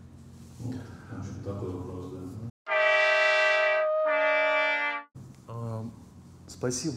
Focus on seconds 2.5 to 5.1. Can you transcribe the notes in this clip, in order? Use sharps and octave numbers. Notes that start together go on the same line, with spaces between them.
A3 E4 G4 D#5
A#3 D4